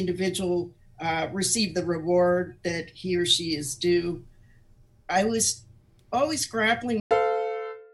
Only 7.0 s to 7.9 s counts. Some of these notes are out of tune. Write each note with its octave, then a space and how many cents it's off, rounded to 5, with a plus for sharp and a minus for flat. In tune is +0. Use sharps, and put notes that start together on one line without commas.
A4 +0 C5 -40 F5 -10